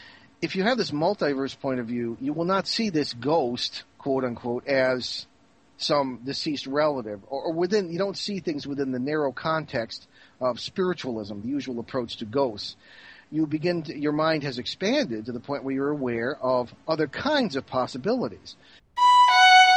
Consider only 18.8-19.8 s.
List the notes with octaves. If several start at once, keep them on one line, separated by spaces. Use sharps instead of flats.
B5
F#5